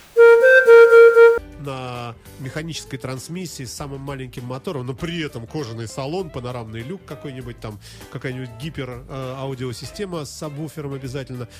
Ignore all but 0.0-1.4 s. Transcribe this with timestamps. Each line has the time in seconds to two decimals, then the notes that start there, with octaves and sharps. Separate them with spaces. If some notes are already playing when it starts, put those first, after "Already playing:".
0.17 A#4
0.41 C5
0.66 A#4
0.90 A#4
1.15 A#4